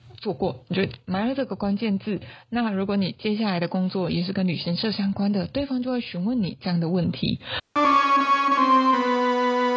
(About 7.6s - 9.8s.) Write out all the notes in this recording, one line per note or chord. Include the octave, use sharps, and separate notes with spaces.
D4
C#4
C#4
C#4
C4
B3